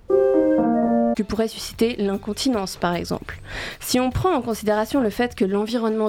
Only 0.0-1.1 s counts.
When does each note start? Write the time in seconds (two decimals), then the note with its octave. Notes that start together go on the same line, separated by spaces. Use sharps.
0.09 G4 C5
0.34 D#4
0.58 A#3
0.73 D#5
0.82 A#3 D5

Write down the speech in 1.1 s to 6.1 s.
que pourrait susciter l'incontinence par exemple. Si on prend en considération le fait que l'environnement